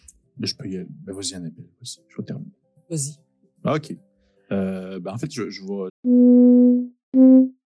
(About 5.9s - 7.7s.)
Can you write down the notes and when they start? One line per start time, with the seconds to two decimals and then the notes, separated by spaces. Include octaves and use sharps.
6.06 B3
7.15 C4